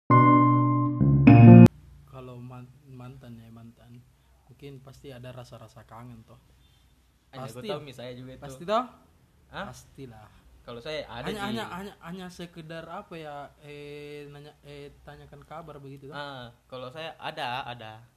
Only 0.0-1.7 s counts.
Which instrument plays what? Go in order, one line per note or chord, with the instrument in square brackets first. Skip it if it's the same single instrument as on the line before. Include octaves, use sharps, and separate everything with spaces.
[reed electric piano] B2 D4 C6
C#2
[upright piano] A#2 D#7
[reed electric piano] F3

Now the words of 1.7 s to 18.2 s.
kalau man- mantan ya mantan mungkin pasti ada rasa-rasa kangen toh. Pasti. tahu misalnya juga itu. Pasti toh? Hah? pastilah. Kalau saya ada hanya hanya hanya hanya sekedar apa ya eh nanya eh tanyakan kabar begitu toh. Ah, kalau saya ada ada.